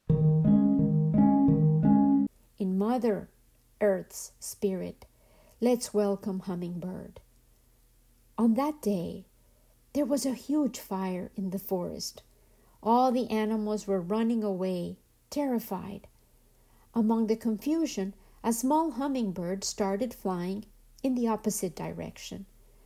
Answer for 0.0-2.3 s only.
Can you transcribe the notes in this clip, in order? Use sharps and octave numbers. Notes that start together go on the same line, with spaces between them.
D#3
G#3 C#4
D#3
G#3 C#4
D#3
G#3 C#4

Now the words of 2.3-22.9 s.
in Mother Earth's spirit, let's welcome Hummingbird. On that day, there was a huge fire in the forest. All the animals were running away, terrified. Among the confusion, a small hummingbird started flying in the opposite direction.